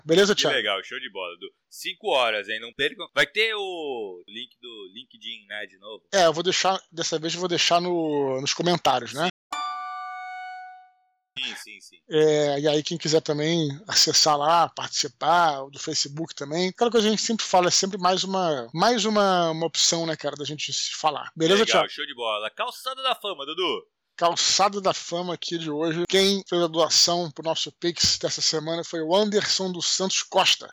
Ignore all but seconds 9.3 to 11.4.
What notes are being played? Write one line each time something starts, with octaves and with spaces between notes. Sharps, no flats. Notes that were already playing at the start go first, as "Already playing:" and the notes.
F#5 D6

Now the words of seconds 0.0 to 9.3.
Beleza, Que Thiago? legal, show de bola, Dudu. 5 horas, hein? Não percam. Vai ter o link do LinkedIn, né? De novo. É, eu vou deixar, dessa vez eu vou deixar no, nos comentários, né?